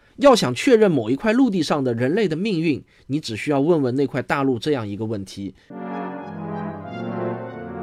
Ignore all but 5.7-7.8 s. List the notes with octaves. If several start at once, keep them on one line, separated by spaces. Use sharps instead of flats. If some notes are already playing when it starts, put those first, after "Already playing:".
Already playing: C#3 F#3 A#3 D4
G#5
G2 E3 G#3 G#5
G5
A#2 F#3 A3 C4 F5
F2 D3 F#3 A#3 F#5